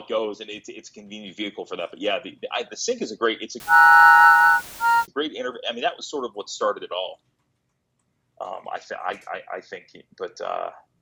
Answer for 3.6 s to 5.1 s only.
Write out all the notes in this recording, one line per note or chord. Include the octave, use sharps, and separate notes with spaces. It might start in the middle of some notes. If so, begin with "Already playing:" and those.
G#5 A#5 E6 F#6
A#5 F6